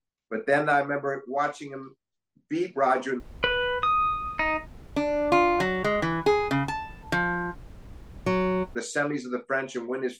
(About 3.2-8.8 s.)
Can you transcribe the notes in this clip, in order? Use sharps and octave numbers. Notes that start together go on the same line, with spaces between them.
B4
D#6
D#4
D4
F4
F#3
G#3
E3
G#4
C#3
A5
F3
F#3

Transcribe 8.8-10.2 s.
the semis of the French and win his